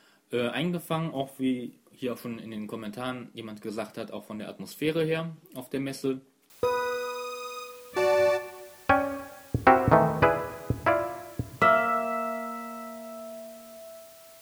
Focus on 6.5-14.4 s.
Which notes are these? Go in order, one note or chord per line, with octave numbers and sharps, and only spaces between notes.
B4 D#6
F#4 D5 A5
C#4 D5 G5 G#5
C4 E4 F#4 G4 A#4
D#3 E3 A3
E4 G#4 B4 D5
E4 F4 D5
A#3 E5